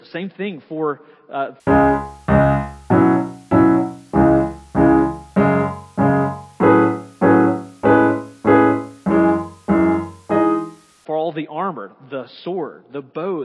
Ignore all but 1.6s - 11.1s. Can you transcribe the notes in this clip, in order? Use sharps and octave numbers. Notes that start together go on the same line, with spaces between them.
C#2 C#3 G#3
C#2 C#3 G#3
B2 F#3 C#4 E4
B2 F#3 C#4 E4
C#2 C#3 E3 G#3
C#2 C#3 E3 G#3
F#2 C#3 G#3
F#2 C#3 G#3
A2 F#3 C#4 G#4 B4
A2 F#3 C#4 G#4 B4
A2 G#3 C#4 G#4 B4
A2 G#3 C#4 G#4 B4
F#2 E3 G#3
F#2 E3 G#3
E3 G#3 D#4 G#4 D#5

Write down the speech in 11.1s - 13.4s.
for all the armor, the sword, the bow,